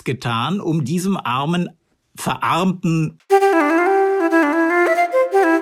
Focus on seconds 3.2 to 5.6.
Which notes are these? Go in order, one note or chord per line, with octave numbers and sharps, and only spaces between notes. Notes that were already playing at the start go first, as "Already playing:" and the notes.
G4
G4
E4
D4
E4
F4
G4
E4
E4
D4
E4
F4
E5
F5
C5
G4
E4